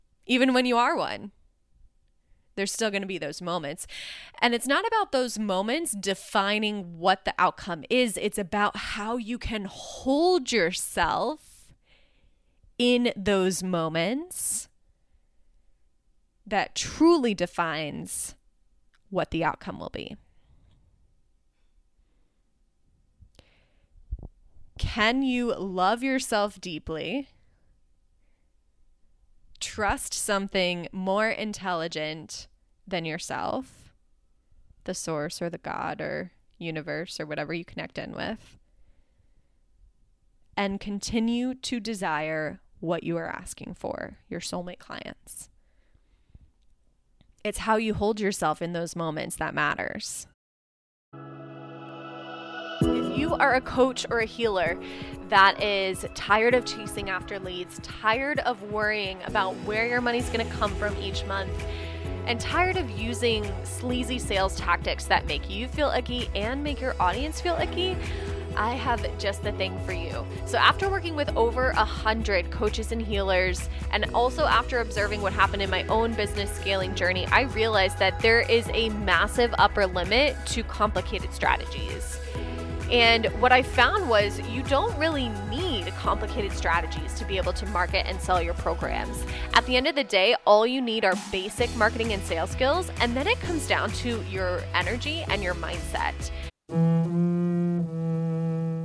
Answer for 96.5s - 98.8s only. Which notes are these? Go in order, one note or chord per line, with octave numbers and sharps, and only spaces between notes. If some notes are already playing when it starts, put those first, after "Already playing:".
E3
F3
E3